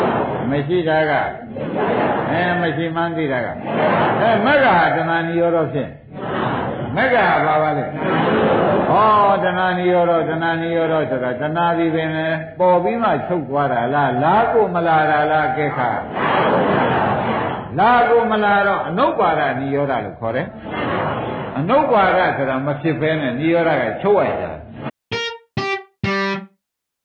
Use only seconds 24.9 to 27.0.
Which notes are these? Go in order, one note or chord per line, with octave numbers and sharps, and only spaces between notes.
A#4
G4
G3